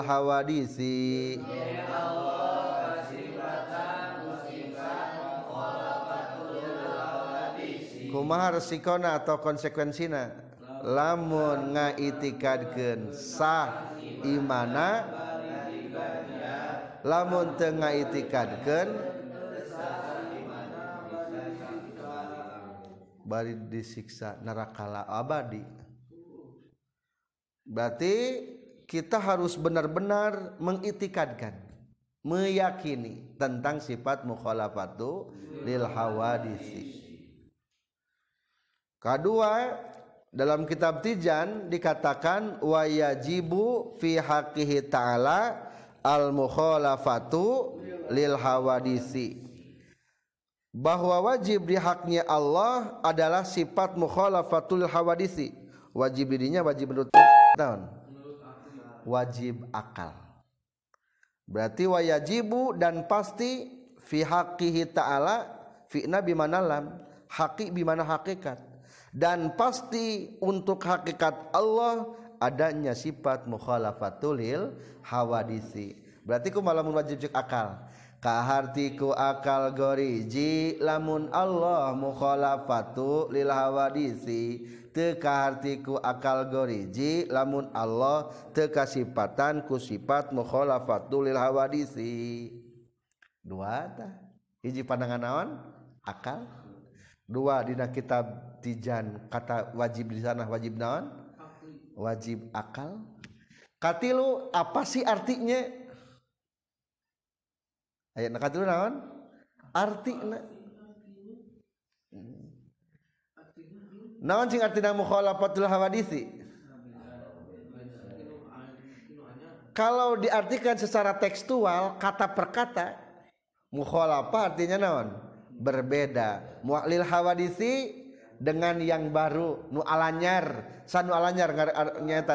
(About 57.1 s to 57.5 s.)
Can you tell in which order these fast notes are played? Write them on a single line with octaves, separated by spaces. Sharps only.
G#5 A5 F5